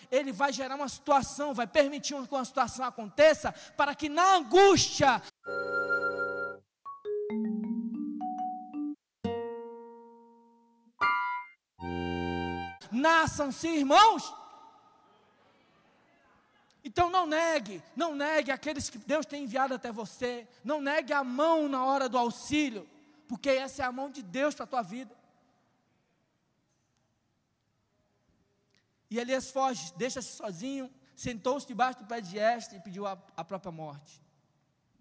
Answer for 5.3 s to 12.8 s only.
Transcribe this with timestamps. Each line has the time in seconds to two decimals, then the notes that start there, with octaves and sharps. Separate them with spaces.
5.47 G2 C#3 F6
6.86 C#6
7.05 G#4
7.30 A3
7.45 G3
7.64 A#3
7.94 D4
8.21 F#5
8.38 F#5
8.74 D4
9.24 A#3
11.01 B5 D6 F6 C7
11.81 F2 A#4 G5 A#5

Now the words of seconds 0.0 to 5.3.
Ele vai gerar uma situação, vai permitir que uma situação aconteça, para que na angústia